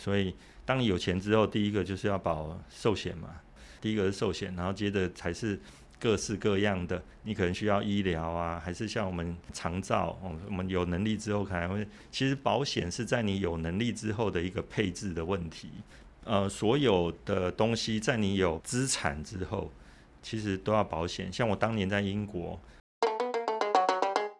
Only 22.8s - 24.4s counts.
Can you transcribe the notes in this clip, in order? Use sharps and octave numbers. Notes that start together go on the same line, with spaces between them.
A#3
A3
B3
A#3
A3
G#3
F#3
F#3
G3
G#3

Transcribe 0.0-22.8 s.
所以，当你有钱之后，第一个就是要保寿险嘛。第一个是寿险，然后接着才是各式各样的。你可能需要医疗啊，还是像我们长照，我们有能力之后可能会。其实保险是在你有能力之后的一个配置的问题。呃，所有的东西在你有资产之后，其实都要保险。像我当年在英国，